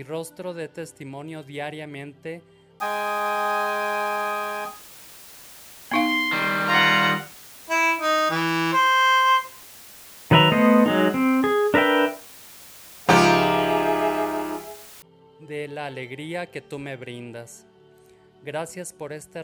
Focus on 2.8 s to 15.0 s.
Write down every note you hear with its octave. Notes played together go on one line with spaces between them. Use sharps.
G#3 G5 G#5 D#6
B3 D#4 F5 C6
D#3 G3
F4 F#5 A#5
E4
D#4
E3
C5
D#3 F#3 B4 E5 A#5
A3 B3 C5 D#5
F#3 G#3 D#4
C4
G#4
D4 A#4 B4 E5 G5
C#2 F3 D#4 G4 G#4 E5